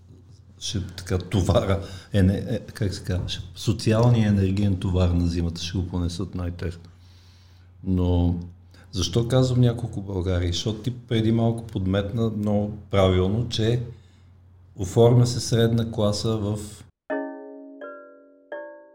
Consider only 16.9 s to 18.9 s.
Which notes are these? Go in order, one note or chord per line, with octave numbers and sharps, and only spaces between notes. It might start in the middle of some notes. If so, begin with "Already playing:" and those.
C#4 E4 G#4 C#5 D#5
F#4 B4 D5
E4 G4 C5 D5